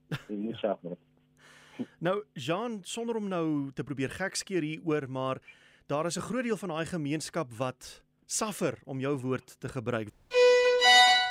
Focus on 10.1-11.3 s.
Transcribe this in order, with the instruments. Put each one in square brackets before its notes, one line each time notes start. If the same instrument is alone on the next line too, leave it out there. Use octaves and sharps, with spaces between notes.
[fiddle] B4
F#5 B5